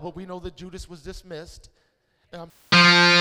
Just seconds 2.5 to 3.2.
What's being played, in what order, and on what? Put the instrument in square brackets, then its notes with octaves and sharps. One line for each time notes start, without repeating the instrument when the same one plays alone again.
[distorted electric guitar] F3